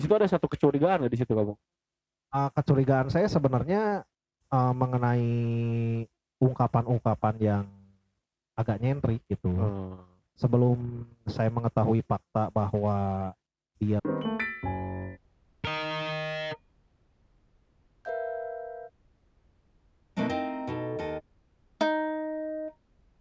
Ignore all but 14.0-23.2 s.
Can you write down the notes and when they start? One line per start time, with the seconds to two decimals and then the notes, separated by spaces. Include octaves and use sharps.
14.05 D#3 G3 B3 C4 D#4
14.21 A3 A#3 F#7
14.39 E6 A6 B6 D7
14.63 F#1 G#5
15.65 A#4 D#5
18.05 A#4 B4 E5 F5 G6
20.16 B2 A3 A#3 C4 D4 D#4
20.29 C4 D#4 E4 A#4 D#5 F5
20.67 B2 D#4 A4
20.99 D#2 D#3 A4 D#5
21.81 D#4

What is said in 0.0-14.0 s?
situ ada satu kecurigaan nggak di situ kamu Ah, kecurigaan saya sebenarnya ah, mengenai ungkapan-ungkapan yang agak nyentrik gitu. Oh. sebelum saya mengetahui fakta bahwa dia